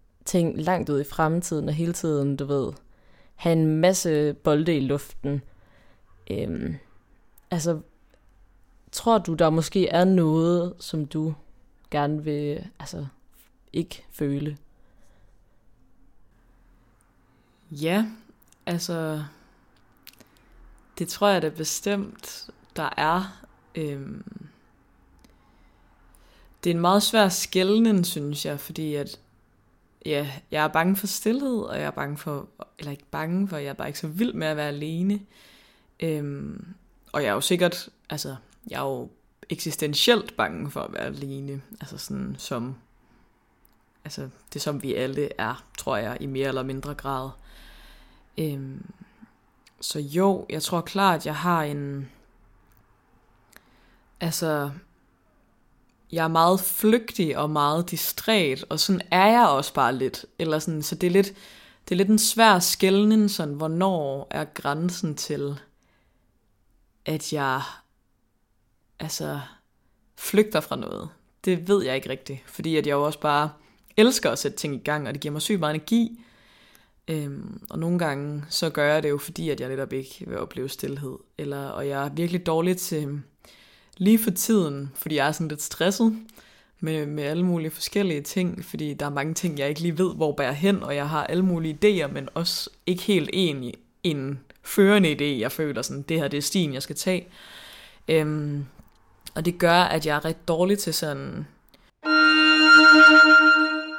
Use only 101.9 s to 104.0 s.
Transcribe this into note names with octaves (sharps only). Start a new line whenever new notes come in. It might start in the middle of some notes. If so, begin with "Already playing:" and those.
D#4 F6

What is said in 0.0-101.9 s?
ting langt ud i fremtiden og hele tiden, du ved, have en masse bolde i luften. Øhm, altså, tror du, der måske er noget, som du gerne vil altså, ikke føle. Ja, altså, det tror jeg da bestemt, der er. Øhm, det er en meget svær skældning, synes jeg, fordi at, ja, jeg er bange for stillhed, og jeg er bange for, eller ikke bange for, jeg er bare ikke så vild med at være alene. Øhm, og jeg er jo sikkert, altså, jeg er jo eksistentielt bange for at være alene. Altså sådan som, altså det som vi alle er, tror jeg, i mere eller mindre grad. Øhm, så jo, jeg tror klart, at jeg har en, altså, jeg er meget flygtig og meget distræt, og sådan er jeg også bare lidt. Eller sådan, så det er lidt, det er lidt en svær skældning, sådan, hvornår er grænsen til, at jeg altså flygter fra noget. Det ved jeg ikke rigtigt, fordi at jeg jo også bare elsker at sætte ting i gang, og det giver mig sygt meget energi. Øhm, og nogle gange, så gør jeg det jo, fordi at jeg netop ikke vil opleve stillhed. Eller, og jeg er virkelig dårlig til, øhm, lige for tiden, fordi jeg er sådan lidt stresset, med, med alle mulige forskellige ting, fordi der er mange ting, jeg ikke lige ved, hvor bærer hen, og jeg har alle mulige idéer, men også ikke helt en, en førende idé, jeg føler sådan, det her det er stien, jeg skal tage. Øhm, og det gør, at jeg er ret dårlig til sådan